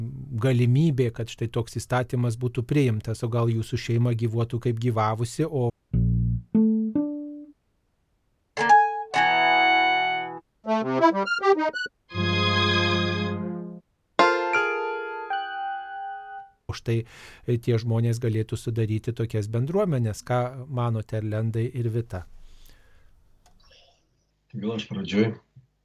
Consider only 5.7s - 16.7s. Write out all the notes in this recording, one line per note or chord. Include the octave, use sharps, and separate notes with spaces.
A#1
A3
D4
D3 G#3 A#3
G#5
B2 E3 F#5 A#5
A3
C3
E4
G3
F6
G4
D#4
F#6
G2 F3 G#3 C6 D#6 G#6
F4 A4 A#4 C5 A5 F6
G#4 F6 D7
G5 F#6